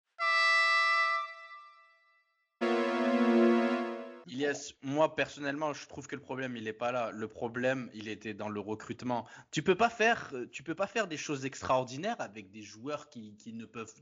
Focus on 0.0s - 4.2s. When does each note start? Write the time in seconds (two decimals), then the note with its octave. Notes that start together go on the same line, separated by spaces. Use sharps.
0.21 E5 D6
2.61 A#3 B3 F4 C#5 E5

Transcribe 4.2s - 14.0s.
Il y a, moi personnellement, je trouve que le problème il est pas là. Le problème, il était dans le recrutement. Tu peux pas faire, euh, tu peux pas faire des choses extraordinaires avec des joueurs qui, qui ne peuvent.